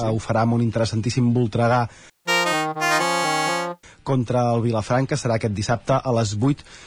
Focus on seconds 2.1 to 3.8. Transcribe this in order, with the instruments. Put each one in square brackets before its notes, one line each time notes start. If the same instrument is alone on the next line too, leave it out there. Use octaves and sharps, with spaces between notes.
[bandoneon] F3 [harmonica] A#4
[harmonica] D#4
[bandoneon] D#3
D#3
[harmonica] F4
D#4
[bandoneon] F3 [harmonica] C#4
[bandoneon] D#3
F3